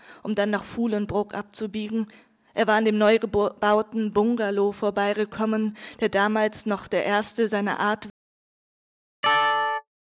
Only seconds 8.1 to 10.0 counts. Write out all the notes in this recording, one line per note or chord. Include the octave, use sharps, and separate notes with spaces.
A4 D5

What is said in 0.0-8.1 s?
um dann nach Fuhlenbruck abzubiegen. Er war an dem neu gebauten Bungalow vorbeigekommen, der damals noch der erste seiner Art